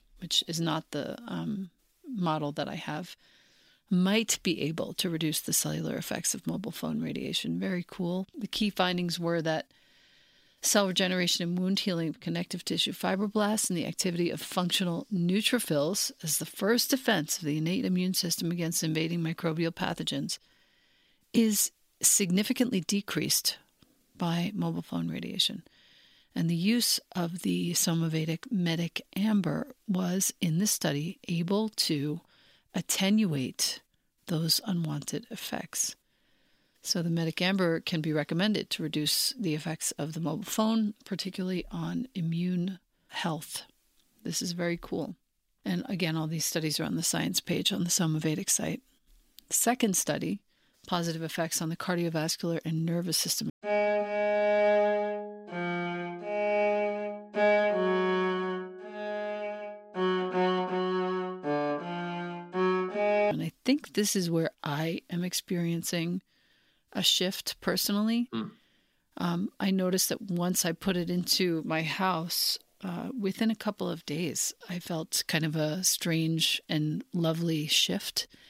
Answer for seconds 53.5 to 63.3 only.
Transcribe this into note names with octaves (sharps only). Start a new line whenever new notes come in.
G#3
G#3
F3
G#3
G#3
F#3
G#3
F#3
F#3
F#3
D3
F3
F#3
G#3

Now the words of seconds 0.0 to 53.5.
which is not the um, model that I have, might be able to reduce the cellular effects of mobile phone radiation. Very cool. The key findings were that cell regeneration and wound healing of connective tissue fibroblasts and the activity of functional neutrophils as the first defense of the innate immune system against invading microbial pathogens is significantly decreased by mobile phone radiation. And the use of the Somavedic Medic Amber was, in this study, able to attenuate those unwanted effects. So, the Medic Amber can be recommended to reduce the effects of the mobile phone, particularly on immune health. This is very cool. And again, all these studies are on the science page on the Somavedic site. Second study, positive effects on the cardiovascular and nervous system.